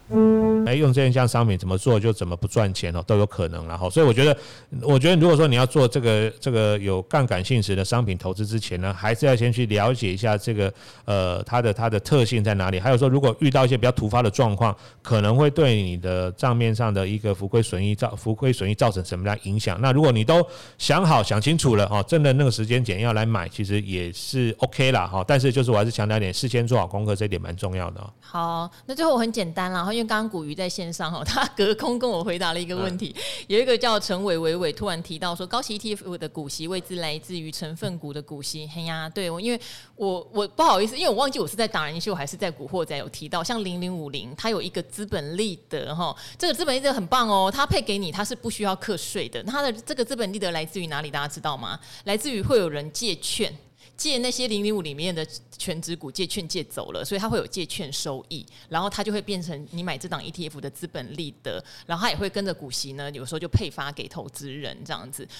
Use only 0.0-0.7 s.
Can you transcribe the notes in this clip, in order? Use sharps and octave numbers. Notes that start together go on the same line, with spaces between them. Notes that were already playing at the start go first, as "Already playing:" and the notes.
A3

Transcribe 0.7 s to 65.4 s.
诶，用这一项商品怎么做就怎么不赚钱哦，都有可能然后，所以我觉得，我觉得如果说你要做这个这个有杠杆性质的商品投资之前呢，还是要先去了解一下这个呃它的它的特性在哪里，还有说如果遇到一些比较突发的状况可能会对你的账面上的一个浮亏损益造浮亏损益造成什么样影响？那如果你都 想好想清楚了哈，真的那个时间点要来买，其实也是 OK 啦哈。但是就是我还是强调一点，事先做好功课，这一点蛮重要的。好，那最后我很简单啦，因为刚刚古鱼在线上哈， 他隔空跟我回答了一个问题，有一个叫陈伟伟伟突然提到说，高息 ETF 的股息位置来自于成分股的股息。嘿呀，对我因为我我不好意思，因为我忘记我是在达人秀还是在古惑仔有提到，像零零五零。它有一个资本利得哈，这个资本利得很棒哦，它配给你，它是不需要课税的。它的这个资本利得来自于哪里？大家知道吗？来自于会有人借券，借那些零零五里面的。全值股借券借走了，所以它会有借券收益，然后它就会变成你买这档 ETF 的资本利得，然后它也会跟着股息呢，有时候就配发给投资人这样子。